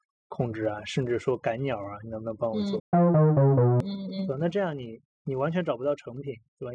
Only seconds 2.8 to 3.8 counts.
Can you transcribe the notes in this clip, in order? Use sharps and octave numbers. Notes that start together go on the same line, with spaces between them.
F3
D#3
C#3
B2